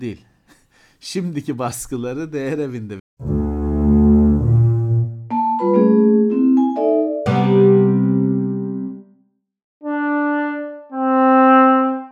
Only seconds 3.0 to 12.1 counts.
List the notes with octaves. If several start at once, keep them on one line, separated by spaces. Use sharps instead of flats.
D2
A#2
A#3 A5
G3 F4 B4 B5
A3 A#3 C#4 G#4
A#3 C4 E4
G#5
D#4 A4 D5 E5
C3 G3 B3
D4
C4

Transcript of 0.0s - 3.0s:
değil. Şimdiki baskıları değer evinde